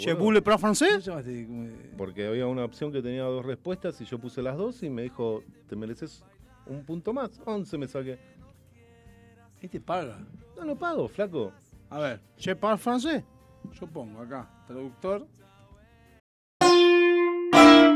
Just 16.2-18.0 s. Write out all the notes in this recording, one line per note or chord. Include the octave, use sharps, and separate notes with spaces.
F4
A#3 D4 E4 E5 F5 G5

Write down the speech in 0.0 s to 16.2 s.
¿Je le parle français? Porque había una opción que tenía dos respuestas y yo puse las dos y me dijo, te mereces un punto más. 11 me saqué. Este paga. No lo pago, flaco. A ver, ¿Je parle français? yo pongo acá, traductor.